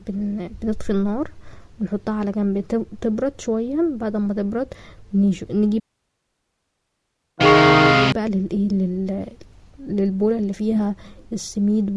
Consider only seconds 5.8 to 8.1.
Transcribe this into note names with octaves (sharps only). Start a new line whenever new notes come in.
C2 C3 D#3 G#3 G#4 F5 C#6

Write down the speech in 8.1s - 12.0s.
بقى للايه لل... للبولة اللي فيها السميد